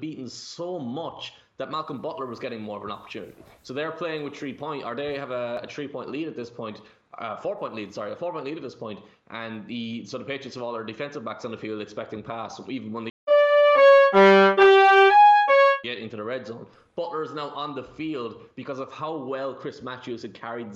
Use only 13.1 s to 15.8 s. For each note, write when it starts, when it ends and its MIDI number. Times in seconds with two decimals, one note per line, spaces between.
13.28 13.72 74
13.75 14.05 73
14.13 14.47 55
14.58 15.07 67
15.10 15.40 80
15.48 15.73 73